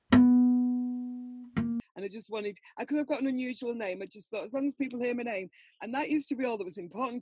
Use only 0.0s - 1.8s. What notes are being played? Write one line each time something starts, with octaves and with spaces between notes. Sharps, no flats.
B3
A#3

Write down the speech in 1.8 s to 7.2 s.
and I just wanted I because I've got an unusual name. I just thought as long as people hear my name, and that used to be all that was important.